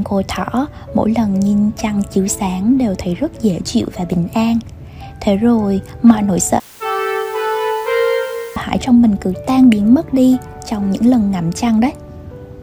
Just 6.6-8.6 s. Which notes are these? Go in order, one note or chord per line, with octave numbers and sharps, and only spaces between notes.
G4 A4
A4 B4
A#4 C5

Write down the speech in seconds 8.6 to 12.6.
hãi trong mình cứ tan biến mất đi trong những lần ngắm trăng đấy.